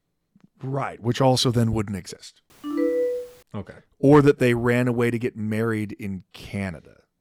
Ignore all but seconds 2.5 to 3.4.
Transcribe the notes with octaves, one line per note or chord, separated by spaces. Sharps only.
D4
E4
B4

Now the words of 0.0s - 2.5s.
Right, which also then wouldn't exist.